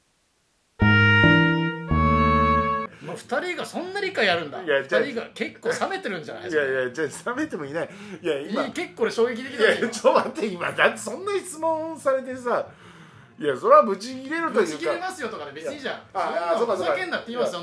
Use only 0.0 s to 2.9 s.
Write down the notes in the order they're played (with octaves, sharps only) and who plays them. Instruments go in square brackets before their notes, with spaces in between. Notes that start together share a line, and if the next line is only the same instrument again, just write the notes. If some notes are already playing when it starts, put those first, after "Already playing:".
[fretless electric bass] G#2 [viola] A#4
[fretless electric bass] E3 D4
[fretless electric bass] D#2 [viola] A3 C#5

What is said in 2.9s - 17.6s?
もう二人がそんな理解やるんだ。いやじゃあ。二人が結構冷めてるんじゃない？いやいやじゃ冷めてもいない。いや今。結構俺衝撃的いだよやちょっと待って今。だってそんな質問されてさいやそれはブチ切れるというぶち切れかますよとかで別にいいじゃん。ああそうかそうかそんなふざけんなって言いますよ。